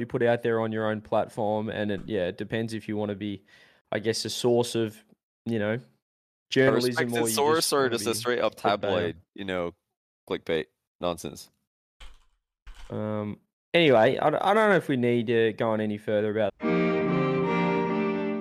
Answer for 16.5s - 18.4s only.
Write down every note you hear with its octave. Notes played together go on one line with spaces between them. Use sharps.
F3 A#3 D#4 G4
D3 F3 C4 G4
F3 A#3 D4 G4 A#4
A3 D4 G4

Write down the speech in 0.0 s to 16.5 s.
you put out there on your own platform, and it, yeah, it depends if you want to be, I guess, a source of, you know, journalism or source or just a straight up tabloid, you know, clickbait nonsense. Um. Anyway, I, don't- I don't know if we need to go on any further about